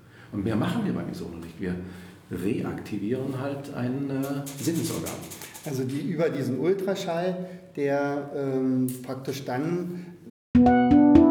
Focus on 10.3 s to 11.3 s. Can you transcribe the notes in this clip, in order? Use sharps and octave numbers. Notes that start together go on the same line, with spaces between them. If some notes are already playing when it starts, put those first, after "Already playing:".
B3
F#5
D4
E4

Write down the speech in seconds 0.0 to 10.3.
Und mehr machen wir beim Isono nicht. Wir reaktivieren halt ein äh, Sinnesorgan. Also die über diesen Ultraschall, der ähm, praktisch dann